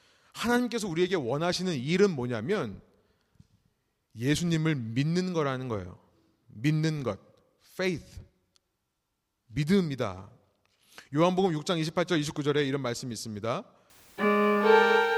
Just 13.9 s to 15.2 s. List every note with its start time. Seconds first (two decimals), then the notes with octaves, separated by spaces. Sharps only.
14.18 G#3 D5
14.63 A4 A#4 G5